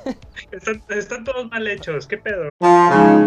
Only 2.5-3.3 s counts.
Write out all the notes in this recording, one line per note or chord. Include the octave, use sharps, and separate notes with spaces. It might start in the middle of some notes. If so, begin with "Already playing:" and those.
F3
C#3 F3 G#3 D#4